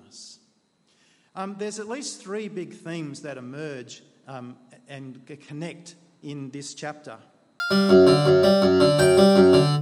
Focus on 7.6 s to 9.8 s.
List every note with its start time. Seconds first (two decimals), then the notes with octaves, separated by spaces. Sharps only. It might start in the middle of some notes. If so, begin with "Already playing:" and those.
Already playing: F5
7.71 G3
7.89 F#2
8.07 D3
8.26 F#2
8.43 G3
8.62 F#2
8.80 D3
8.99 F#2 G5
9.18 G3
9.36 F#2
9.53 D3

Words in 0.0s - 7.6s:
us. Um, there's at least three big themes that emerge um, and connect in this chapter.